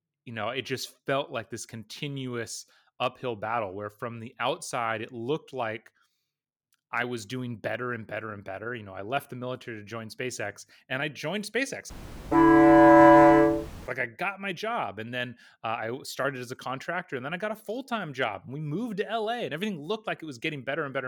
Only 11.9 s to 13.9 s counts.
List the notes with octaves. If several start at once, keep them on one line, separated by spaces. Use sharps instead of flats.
D3 E4